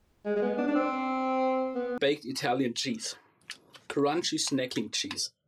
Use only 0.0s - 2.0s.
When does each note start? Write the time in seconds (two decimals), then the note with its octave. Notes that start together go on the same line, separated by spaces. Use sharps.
0.25 G#3
0.36 G#3
0.42 B3
0.58 D4
0.68 D4
0.75 C4
1.75 B3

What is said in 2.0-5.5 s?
Baked Italian Cheese. Crunchy Snacking Cheese.